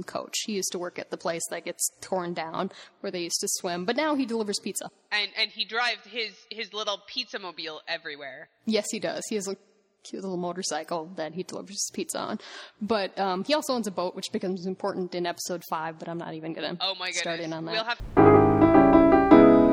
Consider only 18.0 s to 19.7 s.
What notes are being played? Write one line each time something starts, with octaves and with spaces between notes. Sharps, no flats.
G#2 D#3 G#3 C#4 E4 G4
G#4
G4
E4
C#3 G3 C#4 E4 G4
E4
G4
C#3 G#3 B3 D#4 E4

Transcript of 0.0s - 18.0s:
coach. He used to work at the place that gets torn down where they used to swim, but now he delivers pizza. And and he drives his his little pizza mobile everywhere. Yes, he does. He has a cute little motorcycle that he delivers his pizza on. But um, he also owns a boat, which becomes important in episode five. But I'm not even gonna Oh my goodness. start in on that. We'll have